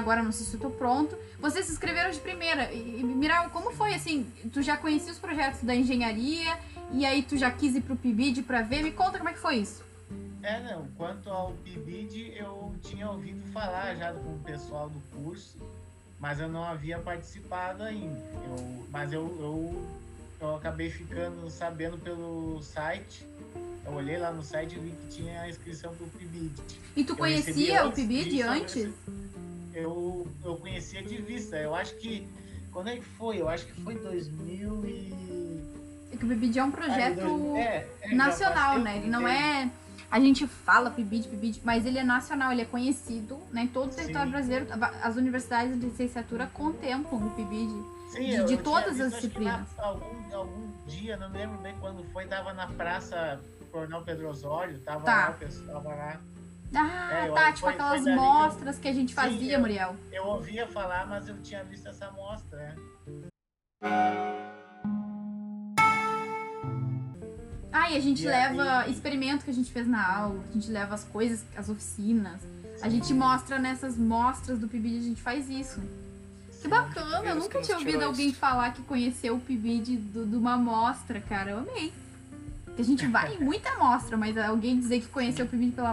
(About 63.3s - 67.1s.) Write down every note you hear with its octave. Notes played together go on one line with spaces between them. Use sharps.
G#2 F#3 G#3 F#5
G#3
A4
A2 C3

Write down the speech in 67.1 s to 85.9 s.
Ah, e a gente e leva aí... experimento que a gente fez na aula, a gente leva as coisas, as oficinas. A gente mostra nessas mostras do PIBID, a gente faz isso. Que bacana, eu nunca tinha ouvido alguém falar que conheceu o PIBID de uma mostra, cara. Eu amei. Porque a gente vai em muita mostra, mas alguém dizer que conheceu o PIBID pela